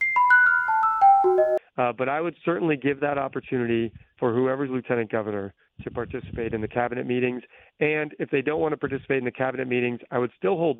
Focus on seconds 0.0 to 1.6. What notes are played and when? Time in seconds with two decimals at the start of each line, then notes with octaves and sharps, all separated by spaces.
0.01 C7
0.16 B5
0.30 F#6
0.46 F6
0.68 A5
0.83 E6
1.02 G5
1.24 F#4
1.38 D#5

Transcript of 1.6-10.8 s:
Uh, but I would certainly give that opportunity for whoever's lieutenant governor to participate in the cabinet meetings. And if they don't want to participate in the cabinet meetings, I would still hold